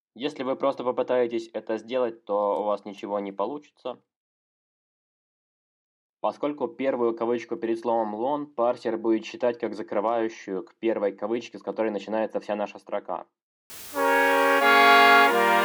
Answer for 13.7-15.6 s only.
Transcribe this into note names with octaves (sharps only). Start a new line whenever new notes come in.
C#4 G4 A#4 C#5
A#3 C#4 G#4 C#5 F5
G3 A#3 F4 A#4